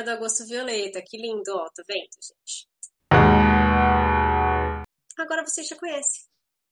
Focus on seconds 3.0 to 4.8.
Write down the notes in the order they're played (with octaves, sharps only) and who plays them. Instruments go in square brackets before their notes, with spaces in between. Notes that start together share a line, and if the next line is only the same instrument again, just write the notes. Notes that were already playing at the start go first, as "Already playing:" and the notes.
[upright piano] D#2 B2 G#3 F#5